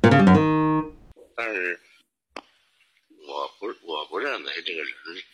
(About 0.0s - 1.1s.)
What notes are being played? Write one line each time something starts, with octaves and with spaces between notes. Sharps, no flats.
A#2
C#3
G3
F#2
D#3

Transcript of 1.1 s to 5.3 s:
但是我不我不认为这个人